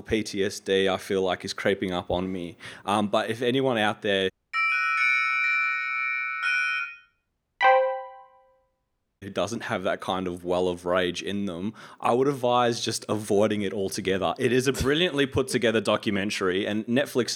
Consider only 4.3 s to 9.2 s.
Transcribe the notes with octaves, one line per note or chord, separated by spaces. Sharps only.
E6 A#6 D7
F#6 D#7
F#6 A6 C#7 D7
A#6
F6 F#6 A#6 D7 D#7
C5 G5 B5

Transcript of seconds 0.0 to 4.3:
PTSD I feel like is creeping up on me. Um, but if anyone out there